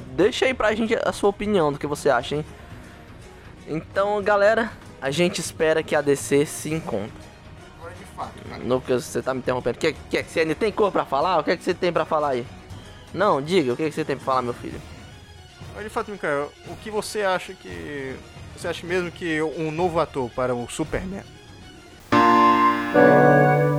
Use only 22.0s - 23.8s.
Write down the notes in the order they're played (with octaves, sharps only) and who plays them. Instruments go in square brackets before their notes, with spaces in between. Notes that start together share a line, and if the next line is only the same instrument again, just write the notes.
[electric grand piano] A#2 D4 [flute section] A#5 C6
[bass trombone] B1 [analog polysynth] D3 B4 D5 [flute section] C#5 F#5 F#6